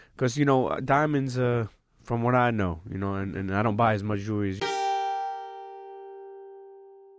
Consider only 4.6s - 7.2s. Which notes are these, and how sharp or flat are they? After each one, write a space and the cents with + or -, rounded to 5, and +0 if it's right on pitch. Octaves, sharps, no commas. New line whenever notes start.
G4 +0 A#4 -15